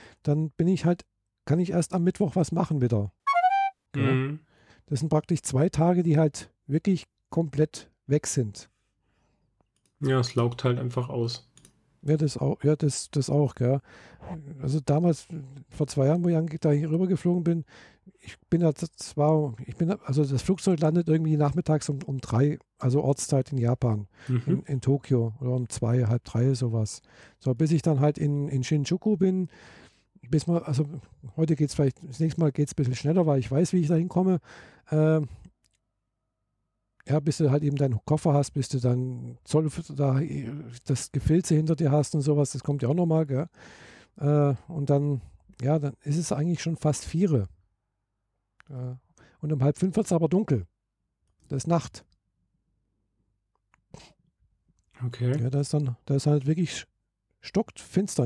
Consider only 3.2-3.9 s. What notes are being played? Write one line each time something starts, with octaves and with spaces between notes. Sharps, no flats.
C#6
F5
F#5
G5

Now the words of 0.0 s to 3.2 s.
dann bin ich halt, kann ich erst am Mittwoch was machen wieder.